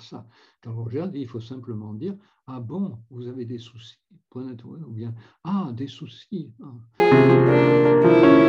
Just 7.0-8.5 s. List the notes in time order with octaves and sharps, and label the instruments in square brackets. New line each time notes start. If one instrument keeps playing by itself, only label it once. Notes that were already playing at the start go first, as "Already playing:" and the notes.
Already playing: [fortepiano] F3 [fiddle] G#4
[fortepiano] C3
F3
[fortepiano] A#3 [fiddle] D4
[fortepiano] A#3
A#3
[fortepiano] F3 [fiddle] E4
[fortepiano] C#4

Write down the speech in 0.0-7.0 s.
ça. Carl Roger dit, il faut simplement dire, ah bon, vous avez des soucis, point ou bien, ah, des soucis, hein.